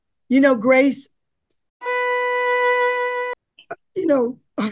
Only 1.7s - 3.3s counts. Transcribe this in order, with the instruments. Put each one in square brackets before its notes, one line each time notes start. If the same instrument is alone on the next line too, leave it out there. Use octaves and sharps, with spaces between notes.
[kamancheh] B4